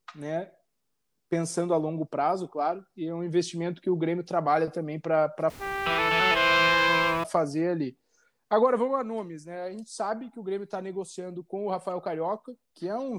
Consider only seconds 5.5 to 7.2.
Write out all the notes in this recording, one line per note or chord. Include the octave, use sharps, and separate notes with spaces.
G4
E3
A4
E3
F#3
E3
C5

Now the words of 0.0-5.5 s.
né? Pensando a longo prazo, claro, e é um investimento que o Grêmio trabalha também para